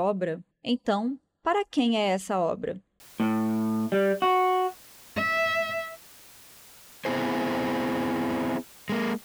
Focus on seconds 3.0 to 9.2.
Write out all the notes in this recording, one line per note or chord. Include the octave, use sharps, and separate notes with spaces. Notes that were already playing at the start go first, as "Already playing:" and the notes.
A2
G3
F#4
E5
B3 C4 E4 G#4 C5
G#3 A#3